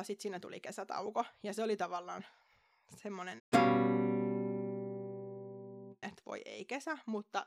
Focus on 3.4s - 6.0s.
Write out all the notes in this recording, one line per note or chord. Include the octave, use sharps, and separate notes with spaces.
B2 G3 C#4 F5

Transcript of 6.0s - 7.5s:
että voi ei kesä, mutta